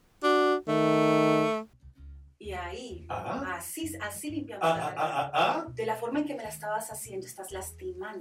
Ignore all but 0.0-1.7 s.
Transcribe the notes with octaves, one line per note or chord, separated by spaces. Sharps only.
D4 F#4
D#3 A3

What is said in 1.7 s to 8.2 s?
Y ahí, Ah. así, así limpiamos Ah, la ah, ah. De la forma en que me la estabas haciendo, estás lastimando.